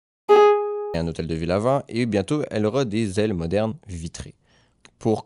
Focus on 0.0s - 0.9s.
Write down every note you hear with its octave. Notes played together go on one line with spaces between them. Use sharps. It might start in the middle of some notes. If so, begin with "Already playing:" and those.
G#4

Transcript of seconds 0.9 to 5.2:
un hôtel de ville avant, et bientôt, elle aura des ailes modernes vitrées. Pour